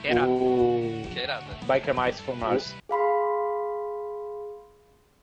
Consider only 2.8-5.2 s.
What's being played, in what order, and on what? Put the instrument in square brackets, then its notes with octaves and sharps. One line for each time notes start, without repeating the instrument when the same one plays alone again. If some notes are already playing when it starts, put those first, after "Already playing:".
[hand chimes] G#4 F5 B5 C6